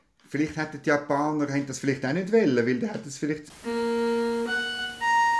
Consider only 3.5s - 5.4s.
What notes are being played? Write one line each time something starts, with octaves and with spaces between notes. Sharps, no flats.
A#3
F#5
A#5